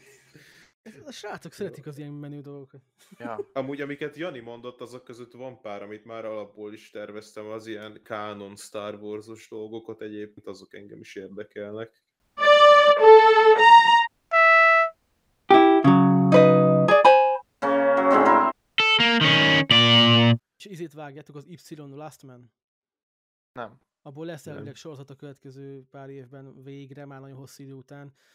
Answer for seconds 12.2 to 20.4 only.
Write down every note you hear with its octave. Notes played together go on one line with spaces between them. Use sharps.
D5
A4
A#5
E5
E4 G4
C#3 F#3
D#4 B4 D#5
G#4 D5
C5 G#5 B5
C#3 A#3 C#4
F#3
A2 D3 G#3 C4
E4 A#4 C5
A4
A#3
D#3 C#4
A#2 D5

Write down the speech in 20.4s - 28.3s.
És izét vágjátok, az Y Last Man. nem. Abból lesz elvileg sorozat a következő pár évben végre, már nagyon hosszú idő után.